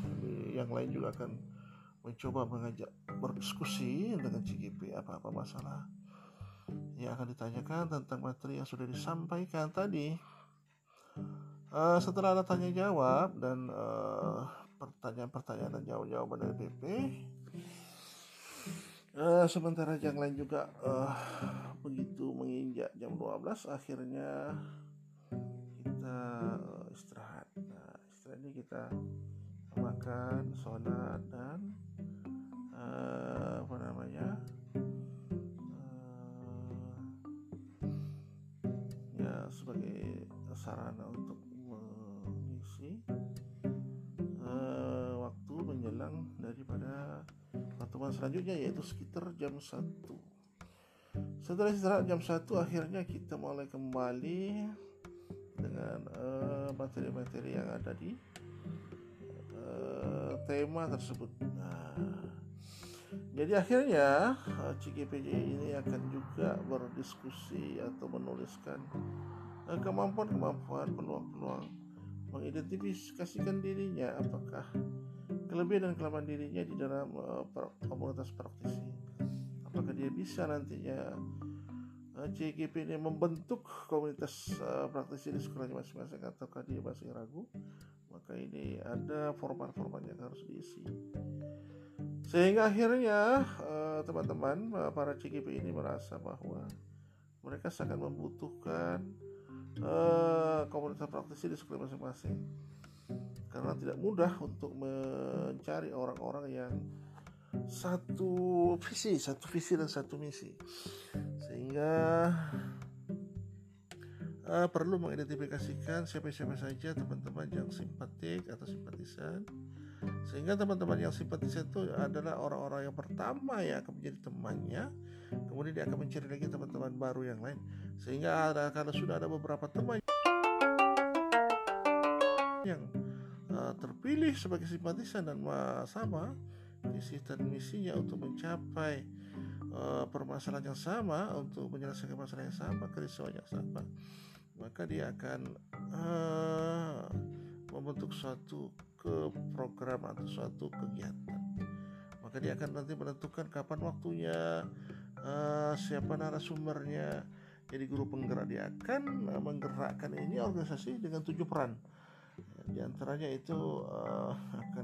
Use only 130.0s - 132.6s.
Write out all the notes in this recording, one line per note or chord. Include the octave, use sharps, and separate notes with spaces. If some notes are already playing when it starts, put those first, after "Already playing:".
D5
F4
A4
C#4
G4
C#4
E4
A#3
A4
G3
D4
D3
C#5
C#4